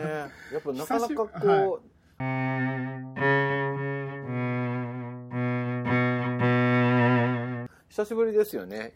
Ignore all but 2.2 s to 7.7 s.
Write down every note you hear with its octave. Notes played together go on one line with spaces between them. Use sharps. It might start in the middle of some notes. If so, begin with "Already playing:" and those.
Already playing: C3
C#3
C#3
B2
B2
B2
B2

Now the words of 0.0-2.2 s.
やっぱなかなかこう、 はい